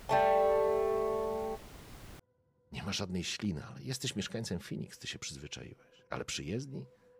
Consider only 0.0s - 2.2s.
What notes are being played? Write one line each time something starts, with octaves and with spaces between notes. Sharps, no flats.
G3 A3 A5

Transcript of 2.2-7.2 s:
nie ma żadnej śliny, ale jesteś mieszkańcem Phoenix, ty się przyzwyczaiłeś. Ale przyjezdni